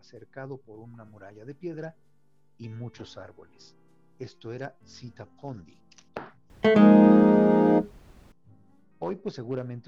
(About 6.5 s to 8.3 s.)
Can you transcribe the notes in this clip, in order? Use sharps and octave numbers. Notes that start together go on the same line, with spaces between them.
A3
F3 G#3 A#3 D#4 G#4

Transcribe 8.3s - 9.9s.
Hoy pues seguramente